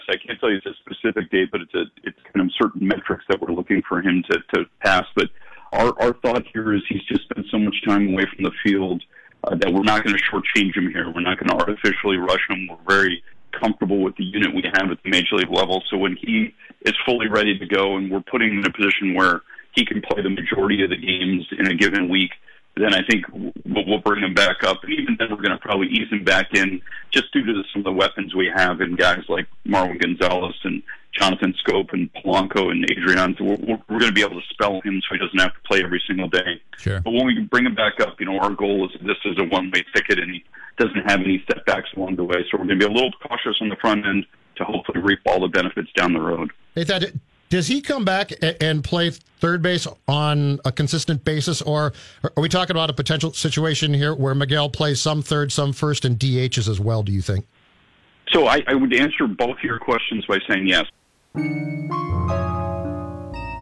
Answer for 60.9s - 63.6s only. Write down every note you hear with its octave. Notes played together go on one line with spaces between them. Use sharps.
D3 E3 D4 D#4 C#7
F4 C6 C#6
F2 G#2 B2 F3
C#5 E5 G#5 D#6
D4
A1 A#5 E7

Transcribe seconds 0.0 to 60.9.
I can't tell you it's a specific date, but it's a it's kind of certain metrics that we're looking for him to, to pass. But our, our thought here is he's just spent so much time away from the field uh, that we're not going to shortchange him here. We're not going to artificially rush him. We're very comfortable with the unit we have at the major league level. So when he is fully ready to go, and we're putting him in a position where he can play the majority of the games in a given week, then I think we'll, bring him back up. And even then, we're going to probably ease him back in just due to some of the weapons we have in guys like Marwin Gonzalez and Jonathan Schoop and Polanco and Adrian. So we're, we're, going to be able to spell him so he doesn't have to play every single day. Sure. But when we bring him back up, you know, our goal is this is a one-way ticket, and he doesn't have any setbacks along the way. So we're going to be a little cautious on the front end to hopefully reap all the benefits down the road. Hey, does he come back and play third base on a consistent basis, or are we talking about a potential situation here where Miguel plays some third, some first, and DHs as well? Do you think? So I, I would answer both your questions by saying yes.